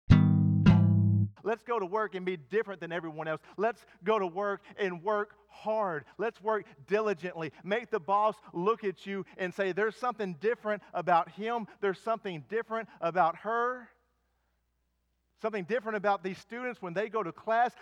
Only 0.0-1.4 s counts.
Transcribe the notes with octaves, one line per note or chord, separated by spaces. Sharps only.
G#2 D#3 G3 B3
G#2 E3 G3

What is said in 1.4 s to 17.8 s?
Let's go to work and be different than everyone else. Let's go to work and work hard. Let's work diligently. Make the boss look at you and say, There's something different about him, there's something different about her. Something different about these students when they go to class.